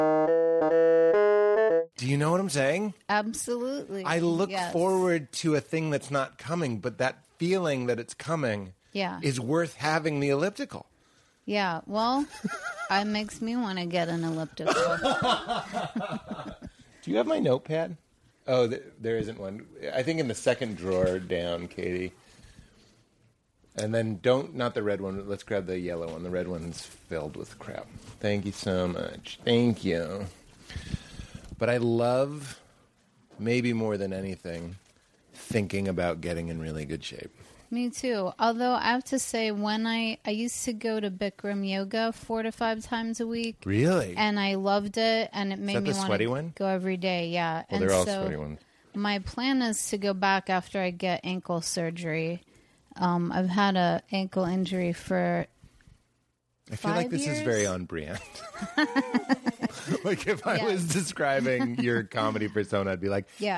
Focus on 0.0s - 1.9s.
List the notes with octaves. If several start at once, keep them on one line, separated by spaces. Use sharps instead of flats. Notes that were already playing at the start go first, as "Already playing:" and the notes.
Already playing: D#3
E3
D#3
E3
G#3
A3
E3